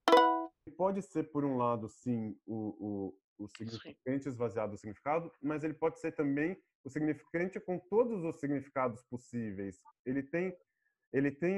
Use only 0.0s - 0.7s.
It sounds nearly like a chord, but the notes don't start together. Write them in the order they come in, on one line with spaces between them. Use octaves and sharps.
E4 B4 F#5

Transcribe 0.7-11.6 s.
pode ser, por um lado, sim, o, o significante esvaziado do significado, mas ele pode ser também o significante com todos os significados possíveis. Ele tem, ele tem